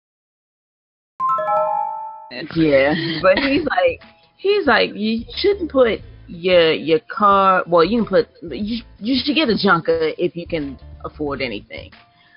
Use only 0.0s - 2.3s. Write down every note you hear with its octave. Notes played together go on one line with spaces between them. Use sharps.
C6
E6
D#5
G#5
A5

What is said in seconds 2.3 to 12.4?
this. Yeah, but he's like, he's like, you shouldn't put your your car. Well, you can put you you should get a junker if you can afford anything.